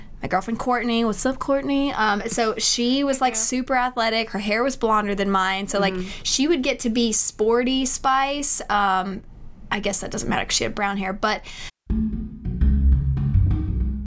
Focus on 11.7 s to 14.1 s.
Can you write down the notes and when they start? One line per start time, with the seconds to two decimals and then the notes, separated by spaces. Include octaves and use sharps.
11.90 A3
12.13 B3
12.45 B1
12.61 C#2
12.92 C#3
13.17 C#2
13.34 G2
13.51 D#4
13.68 B1
13.80 G#3